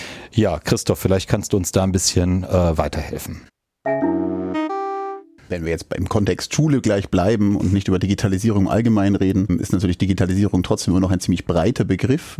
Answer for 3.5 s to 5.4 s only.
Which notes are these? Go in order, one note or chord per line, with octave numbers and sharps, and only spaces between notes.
C#3 E5 G#5
F#2 D4 E4
D#4
G4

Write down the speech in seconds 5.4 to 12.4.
Wenn wir jetzt beim Kontext Schule gleich bleiben und nicht über Digitalisierung allgemein reden, ist natürlich Digitalisierung trotzdem immer noch ein ziemlich breiter Begriff.